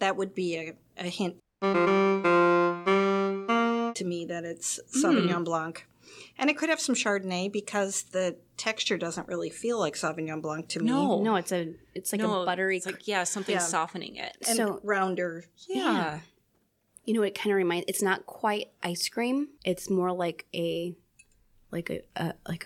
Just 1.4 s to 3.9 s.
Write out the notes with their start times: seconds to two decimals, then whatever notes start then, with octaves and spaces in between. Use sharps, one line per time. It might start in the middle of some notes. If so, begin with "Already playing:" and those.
1.63 G3
1.74 F3
1.87 G3
2.24 F3
2.87 G3
3.49 A#3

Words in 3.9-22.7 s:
to me that it's Sauvignon hmm. Blanc. And it could have some Chardonnay because the texture doesn't really feel like Sauvignon Blanc to me. No. No, it's a it's like No, a buttery. It's like yeah, something Yeah. softening it. and so- rounder. yeah. you know, it kind of reminds. It's not quite ice cream. It's more like a like a, a like